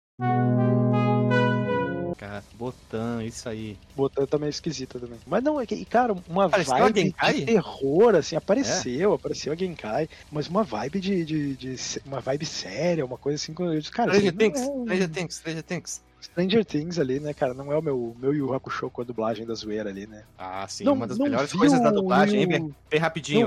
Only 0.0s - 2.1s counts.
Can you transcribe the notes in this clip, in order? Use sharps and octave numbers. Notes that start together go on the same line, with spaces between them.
B2 G#3 F#4
G4
G#4
B4
F#2 C#3 F3 B4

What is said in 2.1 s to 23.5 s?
cara, Botan, isso aí. Botan também é esquisita também. Mas não, é que, cara, uma Apareceu a vibe de terror, assim, apareceu, apareceu a Genkai, mas uma vibe de, de, de se- uma vibe séria, uma coisa assim, eu disse, cara, Stranger Things, é um- Stranger Things, Stranger Things. Stranger Things ali, né, cara, não é o meu, meu Yu Hakusho com a dublagem da zoeira ali, né. Ah, sim, Não- uma das melhores coisas da dublagem, hein, bem, bem rapidinho.